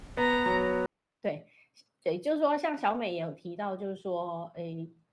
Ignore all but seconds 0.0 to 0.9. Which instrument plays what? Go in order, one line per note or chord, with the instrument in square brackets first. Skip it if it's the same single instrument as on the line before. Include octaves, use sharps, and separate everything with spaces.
[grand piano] B3 [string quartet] A#5
[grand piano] F#3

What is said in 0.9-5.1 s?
对，对，就是说，像小美也有提到，就是说，诶，